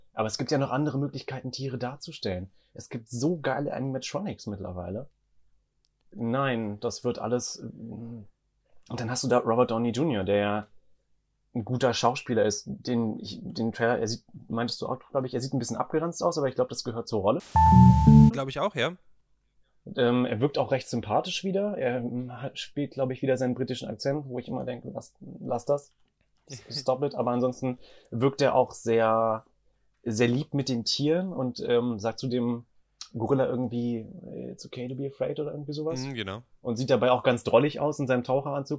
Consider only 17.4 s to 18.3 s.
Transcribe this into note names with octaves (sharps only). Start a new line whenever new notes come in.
E2 A5
B2 F#3
D2
D3 A3